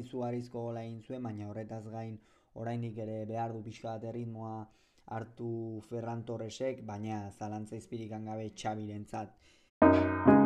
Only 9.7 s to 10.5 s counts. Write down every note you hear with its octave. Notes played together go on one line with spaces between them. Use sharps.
F#2 D#4
C#3 G#3